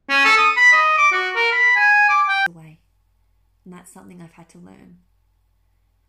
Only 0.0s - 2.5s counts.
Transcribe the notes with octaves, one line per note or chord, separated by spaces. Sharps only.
C#4
A4
D#6
B5
D#5
D6
F#4
A#4
B5
G#5
D6
G5